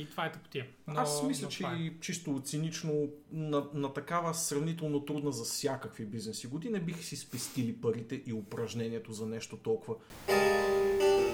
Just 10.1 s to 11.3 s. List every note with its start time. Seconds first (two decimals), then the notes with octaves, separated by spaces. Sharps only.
10.28 G3 G#3 A#4 F5 A5 D#6
11.00 D4 G4
11.18 A#2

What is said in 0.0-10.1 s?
И това е тъпотия. Но, Аз мисля, но че е. и чисто цинично на, на такава сравнително трудна за всякакви бизнеси година бих си спестили парите и упражнението за нещо толкова